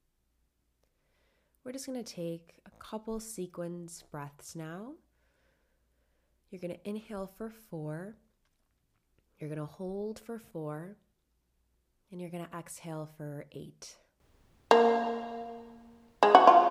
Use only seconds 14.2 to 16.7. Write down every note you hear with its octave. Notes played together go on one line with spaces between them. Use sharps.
A#3
G#3
F#4
F4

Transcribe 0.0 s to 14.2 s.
We're just going to take a couple sequence breaths now. You're going to inhale for four. You're going to hold for four. And you're going to exhale for eight.